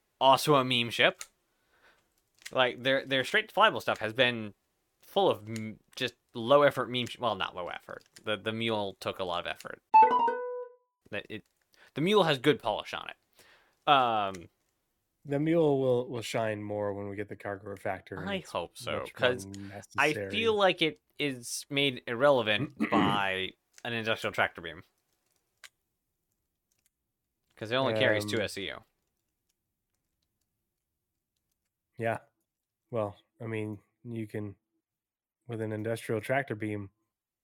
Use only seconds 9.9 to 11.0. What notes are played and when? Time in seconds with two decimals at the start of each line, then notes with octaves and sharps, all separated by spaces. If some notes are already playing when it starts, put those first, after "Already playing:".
9.94 A5
10.02 B4
10.11 B5
10.19 A#5
10.27 B4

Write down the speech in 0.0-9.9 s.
also a meme ship. Like their their straight to flyable stuff has been full of m- just low effort meme. Sh- well, not low effort. The the mule took a lot of effort.